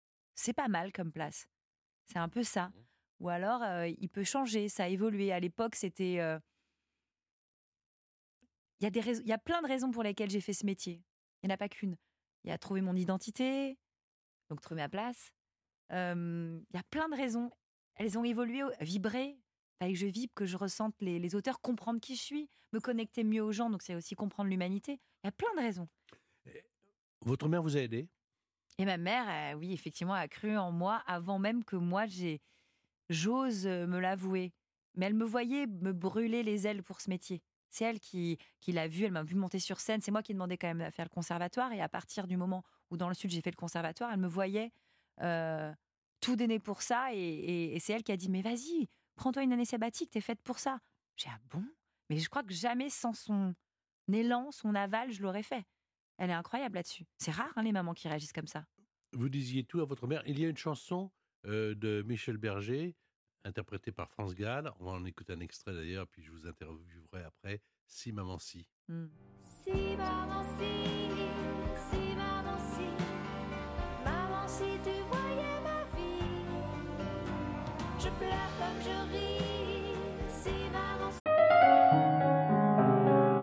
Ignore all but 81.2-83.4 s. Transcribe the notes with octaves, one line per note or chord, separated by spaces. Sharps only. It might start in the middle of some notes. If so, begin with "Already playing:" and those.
D#5
E5
F5
C#4 F#5
D#3
C#4
G#3
C3
C#4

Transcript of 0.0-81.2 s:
c'est pas mal comme place. C'est un peu ça. Ou alors, euh, il peut changer, ça a évolué. À l'époque, c'était. euh, Il y, a des rais- il y a plein de raisons pour lesquelles j'ai fait ce métier. Il n'y en a pas qu'une. Il y a trouver mon identité, donc trouver ma place. Euh, Il y a plein de raisons. Elles ont évolué, vibré. Fallait que je vibre, que je ressente les, les auteurs, comprendre qui je suis, me connecter mieux aux gens, donc c'est aussi comprendre l'humanité. Il y a plein de raisons. Votre mère vous a aidé? Et ma mère, euh, oui, effectivement, a cru en moi avant même que moi, j'ai, j'ose euh, me l'avouer. Mais elle me voyait me brûler les ailes pour ce métier. C'est elle qui, qui l'a vu, elle m'a vu monter sur scène. C'est moi qui demandais quand même à faire le conservatoire. Et à partir du moment où dans le Sud, j'ai fait le conservatoire, elle me voyait euh, tout donner pour ça. Et, et- et c'est elle qui a dit, mais vas-y, prends-toi une année sabbatique, t'es faite pour ça. J'ai dit, ah bon? Mais je crois que jamais sans son élan, son aval, je l'aurais fait. Elle est incroyable là-dessus. C'est rare, hein, les mamans qui réagissent comme ça. Vous disiez tout à votre mère. Il y a une chanson euh, de Michel Berger, interprétée par France Gall. On va en écouter un extrait d'ailleurs, puis je vous interviewerai après. Si, maman, si. Hmm. Si maman si